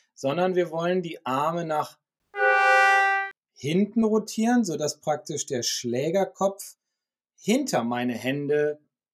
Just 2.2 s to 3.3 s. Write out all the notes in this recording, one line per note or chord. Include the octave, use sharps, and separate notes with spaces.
G4 G#4 C5 F#6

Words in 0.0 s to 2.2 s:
sondern wir wollen die Arme nach